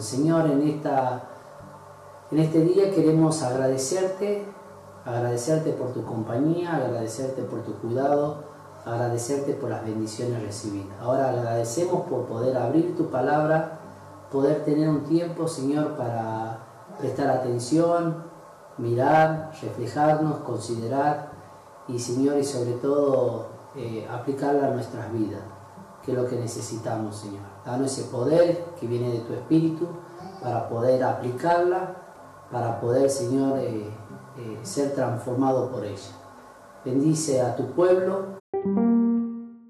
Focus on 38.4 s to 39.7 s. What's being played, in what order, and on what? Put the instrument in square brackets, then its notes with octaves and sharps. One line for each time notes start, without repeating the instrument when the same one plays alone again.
[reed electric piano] G4
G3
A#3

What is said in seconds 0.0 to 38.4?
Señor, en, esta, en este día queremos agradecerte, agradecerte por tu compañía, agradecerte por tu cuidado, agradecerte por las bendiciones recibidas. Ahora agradecemos por poder abrir tu palabra, poder tener un tiempo, Señor, para prestar atención, mirar, reflejarnos, considerar y Señor y sobre todo eh, aplicarla a nuestras vidas, que es lo que necesitamos Señor. Danos ese poder que viene de tu Espíritu para poder aplicarla, para poder Señor eh, eh, ser transformado por ella. Bendice a tu pueblo,